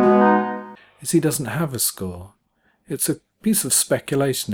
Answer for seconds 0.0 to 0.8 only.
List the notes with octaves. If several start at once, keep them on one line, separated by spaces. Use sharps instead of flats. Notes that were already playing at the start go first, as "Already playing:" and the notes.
Already playing: B2 G#3 B3
D#4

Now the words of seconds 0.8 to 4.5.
is he doesn't have a score. It's a piece of speculation.